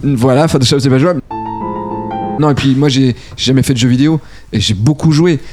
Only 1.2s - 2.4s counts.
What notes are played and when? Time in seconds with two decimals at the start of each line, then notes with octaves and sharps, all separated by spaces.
1.31 A2 A5
1.46 A#5
1.60 F3 G#3 B5
1.76 A#5
1.91 A2 A5
2.11 G5
2.21 F3 G#3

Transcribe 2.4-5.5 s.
Non, et puis moi j'ai jamais fait de jeux vidéo et j'ai beaucoup joué.